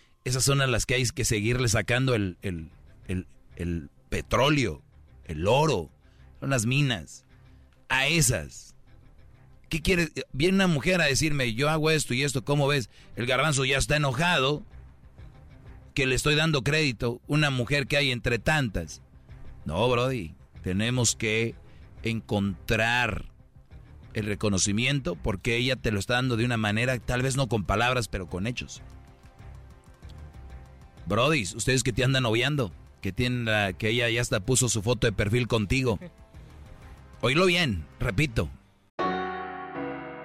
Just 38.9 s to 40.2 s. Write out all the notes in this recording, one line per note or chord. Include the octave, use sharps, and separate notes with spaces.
D#2 D#3 F#3 C#4 F#4
C#2 C#3 E3